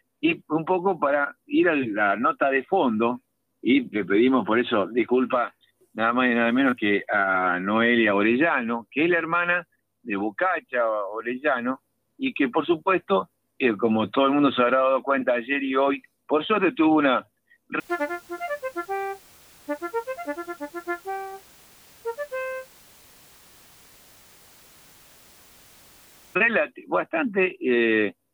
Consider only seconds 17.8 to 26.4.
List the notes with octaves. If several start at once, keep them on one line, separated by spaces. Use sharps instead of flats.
F4
D4
F4
F4
F5
D5
C5
F4
G4
D4
F4
A#4
C5
F5
D4
F4
F4
D4
F4
F4
G4
A#4
D5
C5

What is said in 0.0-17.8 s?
y un poco para ir a la nota de fondo, y le pedimos por eso disculpa nada más y nada menos que a Noelia Orellano, que es la hermana de Bocacha Orellano, y que por supuesto como todo el mundo se habrá dado cuenta ayer y hoy, por suerte tuvo una